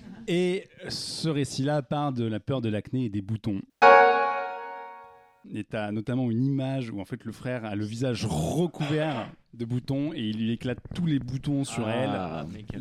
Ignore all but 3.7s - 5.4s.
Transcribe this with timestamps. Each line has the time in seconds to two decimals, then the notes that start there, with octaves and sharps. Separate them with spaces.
3.82 A#4 C#5 F#5 G#5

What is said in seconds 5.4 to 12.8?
Et t'as notamment une image où en fait le frère a le visage recouvert de boutons et il lui éclate tous les boutons sur Ah, elle.